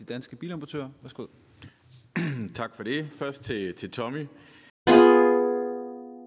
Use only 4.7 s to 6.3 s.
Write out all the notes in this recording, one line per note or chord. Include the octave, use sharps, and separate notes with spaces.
B3 F4 G#4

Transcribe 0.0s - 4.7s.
danske bilimportører. Værsgo. tak for det. Først til, til Tommy.